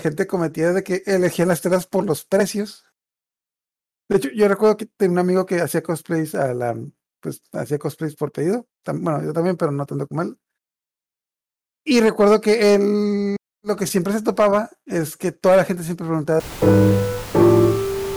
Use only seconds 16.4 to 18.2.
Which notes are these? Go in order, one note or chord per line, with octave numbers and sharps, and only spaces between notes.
G#2 D#3 G3 A4 B4
A2 F3 A3 D4 G4 A4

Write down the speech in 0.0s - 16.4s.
gente cometía de que elegían las telas por los precios. De hecho, yo recuerdo que tenía un amigo que hacía cosplays a la, pues hacía cosplays por pedido. Bueno, yo también, pero no tanto como él. Y recuerdo que él, lo que siempre se topaba es que toda la gente siempre preguntaba